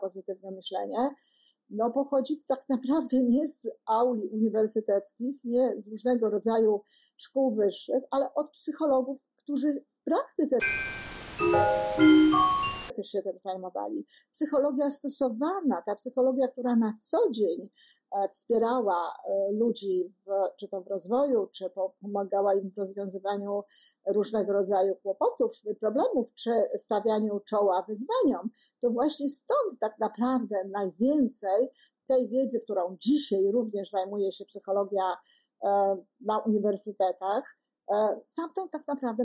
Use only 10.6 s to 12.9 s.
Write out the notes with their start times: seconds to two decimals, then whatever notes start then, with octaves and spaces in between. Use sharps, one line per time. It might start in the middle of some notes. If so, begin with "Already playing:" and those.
10.61 G6 C7 D7 D#7
11.39 F4 G#4 D#6 E7
11.53 C5 D5 D#5 G#5
11.98 D#4 F#4 F6 C7 G7
12.31 F#5 C#6 D6 G7
12.63 F7